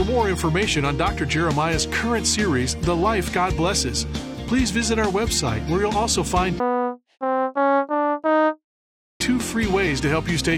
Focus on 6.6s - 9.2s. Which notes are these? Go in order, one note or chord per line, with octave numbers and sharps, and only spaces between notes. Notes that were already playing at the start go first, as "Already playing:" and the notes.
Already playing: B3
C4
C#4
D4
D#4